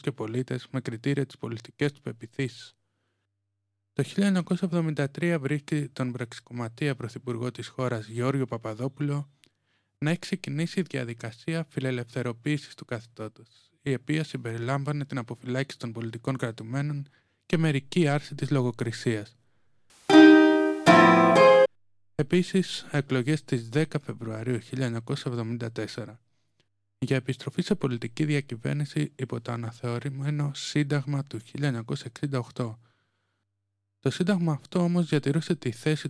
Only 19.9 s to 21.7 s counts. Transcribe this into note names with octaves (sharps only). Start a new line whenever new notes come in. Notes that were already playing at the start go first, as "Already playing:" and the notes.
D#4 G4
F2 A2 F3 B3 E4
G#4 C5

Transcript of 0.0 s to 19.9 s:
και πολίτες με κριτήρια τις πολιτικές του πεπιθήσεις. Το 1973 βρίσκει τον πραξικοματία πρωθυπουργό της χώρας Γιώργο Παπαδόπουλο να έχει ξεκινήσει η διαδικασία φιλελευθεροποίησης του καθεστώτος, η οποία συμπεριλάμβανε την αποφυλάκηση των πολιτικών κρατουμένων και μερική άρση της λογοκρισίας.